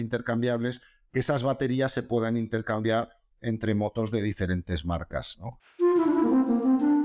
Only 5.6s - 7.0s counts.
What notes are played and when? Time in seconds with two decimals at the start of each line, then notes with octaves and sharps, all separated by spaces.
5.80 F4
5.97 E4
6.07 D4
6.14 E4
6.23 A#3
6.30 C4
6.47 A#3
6.63 C4
6.80 D4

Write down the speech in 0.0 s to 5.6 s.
intercambiables, que esas baterías se puedan intercambiar entre motos de diferentes marcas.